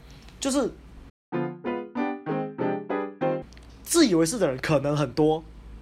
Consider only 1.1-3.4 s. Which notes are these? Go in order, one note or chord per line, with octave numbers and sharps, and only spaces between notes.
D3 F3 B3 F4
G#3 B3 F4 B4
B3 D4 G4
D#3 G#3 C4
C3 F3 G#3 D4 G4
G3 D4 G#4 B4
D#3 G3 C4 F4 C5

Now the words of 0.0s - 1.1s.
就是